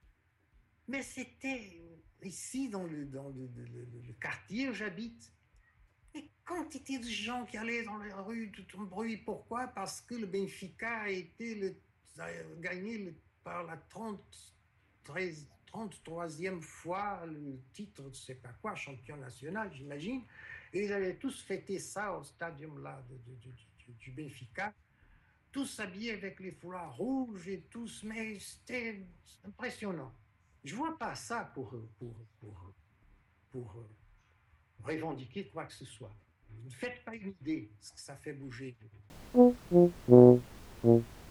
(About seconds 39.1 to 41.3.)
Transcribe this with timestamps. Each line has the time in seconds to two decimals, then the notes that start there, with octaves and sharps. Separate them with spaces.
39.36 B3
39.72 F3
40.10 B2
40.84 A#2